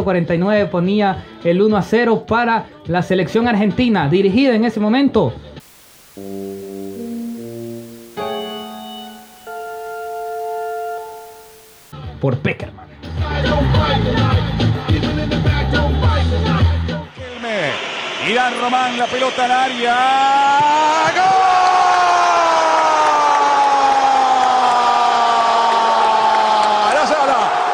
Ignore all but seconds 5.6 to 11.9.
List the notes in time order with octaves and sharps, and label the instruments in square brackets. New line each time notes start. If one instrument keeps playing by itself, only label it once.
[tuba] G2
G2
A#3
A#2
[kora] A3 C#5 G5 [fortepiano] G#4 [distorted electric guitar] F#5
[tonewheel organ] A4 F5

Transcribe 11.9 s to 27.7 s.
por Peckerman. Irán Román, la pelota al área. ¡Gol! Ayala.